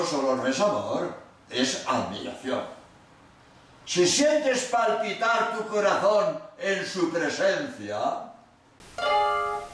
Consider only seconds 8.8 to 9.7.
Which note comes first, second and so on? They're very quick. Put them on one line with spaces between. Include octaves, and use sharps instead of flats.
F5 D5 G#4